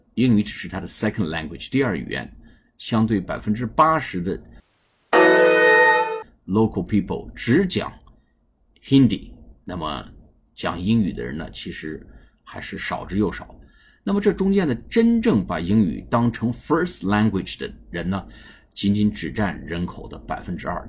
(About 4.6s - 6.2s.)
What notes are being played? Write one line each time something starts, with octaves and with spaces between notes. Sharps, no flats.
E3 F#3 A4 B4 D#5